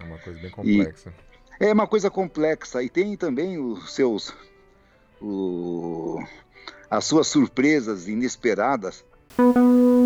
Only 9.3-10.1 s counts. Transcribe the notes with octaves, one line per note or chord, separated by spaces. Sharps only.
B3
B3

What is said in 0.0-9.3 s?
É uma coisa bem complexa. E é uma coisa complexa. E tem também os seus. O, as suas surpresas inesperadas.